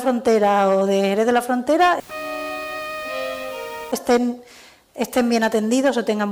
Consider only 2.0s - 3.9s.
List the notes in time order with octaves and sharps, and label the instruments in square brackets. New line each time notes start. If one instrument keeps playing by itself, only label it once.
[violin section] D4 F#4 [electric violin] D#5
[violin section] C4 E5
A#4